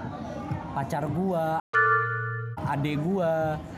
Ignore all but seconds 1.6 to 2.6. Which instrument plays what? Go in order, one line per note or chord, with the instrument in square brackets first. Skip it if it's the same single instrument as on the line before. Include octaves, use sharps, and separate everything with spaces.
[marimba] A#2 A4 D6 F6 F#6 A6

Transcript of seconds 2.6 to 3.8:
adik gue